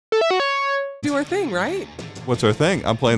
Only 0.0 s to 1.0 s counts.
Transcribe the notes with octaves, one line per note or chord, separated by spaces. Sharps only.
A4
E5
F#4
C#5